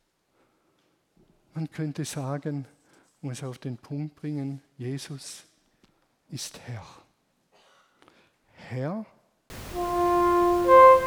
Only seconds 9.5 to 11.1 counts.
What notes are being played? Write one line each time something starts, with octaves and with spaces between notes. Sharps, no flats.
F4
C5